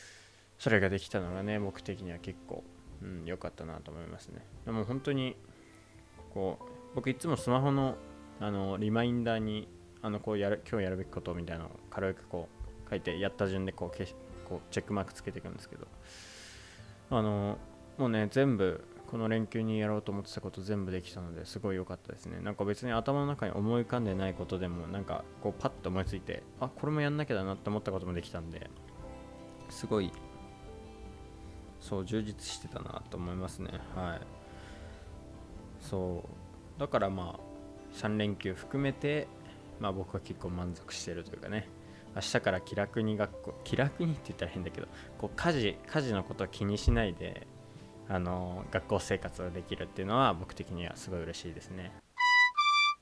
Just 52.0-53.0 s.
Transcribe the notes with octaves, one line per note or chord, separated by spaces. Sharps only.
B5
D6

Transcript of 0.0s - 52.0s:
それができたのがね僕的には結構うん良かったなと思いますね。でも本当にこう僕いつもスマホのあのリマインダーにあのこうやる今日やるべきことみたいなのを軽くこう書いてやった順でこう消しこうチェックマークつけていくんですけど。あのもうね全部この連休にやろうと思ってたこと全部できたのですごい良かったですね。なんか別に頭の中に思い浮かんでないことでもなんかこうパッと思いついてあこれもやんなきゃだなって思ったこともできたんですごいそう充実してたなと思いますね。はい。そう。だからまあ3連休含めて まあ僕は結構満足してるというかね。明日から気楽に学校気楽にって言ったら変だけどこう家事家事のことは気にしないであの学校生活ができるっていうのは僕的にはすごい嬉しいですね。